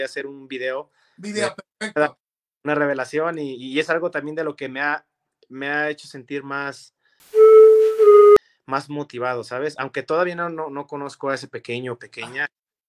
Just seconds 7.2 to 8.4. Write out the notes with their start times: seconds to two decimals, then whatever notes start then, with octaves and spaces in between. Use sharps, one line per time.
7.34 A4
7.98 A4
8.03 G#4